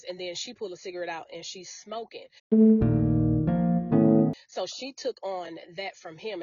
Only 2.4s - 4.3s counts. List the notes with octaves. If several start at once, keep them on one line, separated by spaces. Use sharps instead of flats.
A3
A#1 D#2 A#2 D#3
F3 A#3
A2 D#3 B3 C#4